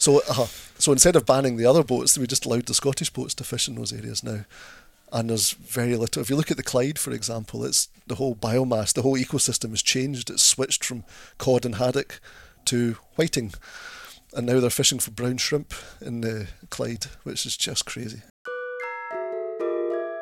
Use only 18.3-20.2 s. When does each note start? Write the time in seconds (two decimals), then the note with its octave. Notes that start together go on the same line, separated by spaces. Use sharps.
18.45 B4 D6 F#6
18.80 A#5 E6 G#6 C7
19.11 F#4 G#4 E5
19.32 A4
19.60 F4 G4 G#4 A#4 D#5 D6
19.90 E5 D6 G#6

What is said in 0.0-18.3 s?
so uh, so instead of banning the other boats, we just allowed the Scottish boats to fish in those areas now. And there's very little. If you look at the Clyde, for example, it's the whole biomass, the whole ecosystem has changed. It's switched from cod and haddock to whiting, and now they're fishing for brown shrimp in the Clyde, which is just crazy.